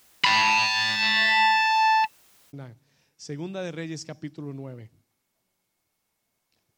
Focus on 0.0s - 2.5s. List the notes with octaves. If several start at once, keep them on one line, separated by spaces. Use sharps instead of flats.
A5 B5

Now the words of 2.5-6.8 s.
9. Segunda de Reyes capítulo 9.